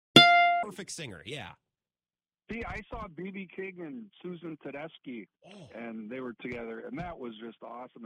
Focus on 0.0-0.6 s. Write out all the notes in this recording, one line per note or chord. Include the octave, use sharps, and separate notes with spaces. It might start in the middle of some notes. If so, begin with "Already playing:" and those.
F5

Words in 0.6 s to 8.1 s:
perfect singer. Yeah. See, I saw BB King and Susan Tedeschi, Oh. and they were together, and that was just awesome.